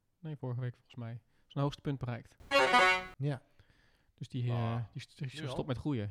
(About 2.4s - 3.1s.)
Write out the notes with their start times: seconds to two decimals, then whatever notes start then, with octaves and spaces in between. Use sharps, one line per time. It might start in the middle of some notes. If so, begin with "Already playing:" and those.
2.52 C#4
2.58 C3
2.65 F#3
2.72 B3
2.79 F#3